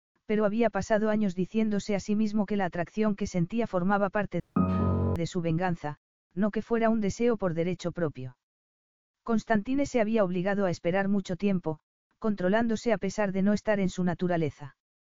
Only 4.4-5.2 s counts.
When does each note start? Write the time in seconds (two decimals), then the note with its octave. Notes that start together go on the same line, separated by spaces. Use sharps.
4.56 F#2 D#6
4.79 F#1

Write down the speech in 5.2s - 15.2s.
de su venganza, no que fuera un deseo por derecho propio. Constantine se había obligado a esperar mucho tiempo, controlándose a pesar de no estar en su naturaleza.